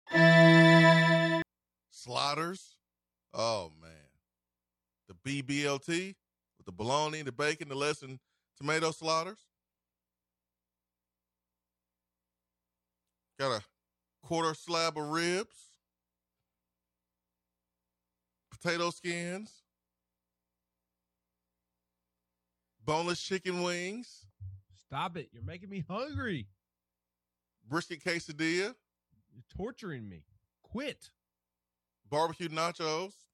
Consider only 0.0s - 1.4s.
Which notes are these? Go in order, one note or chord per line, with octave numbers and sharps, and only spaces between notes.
E3 E4 A6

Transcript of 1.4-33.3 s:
sliders. Oh man, the BBLT with the bologna, the bacon, the lesson tomato sliders. Got a quarter slab of ribs, potato skins, boneless chicken wings, Stop it. You're making me hungry. brisket quesadilla, You're torturing me. Quit. barbecue nachos.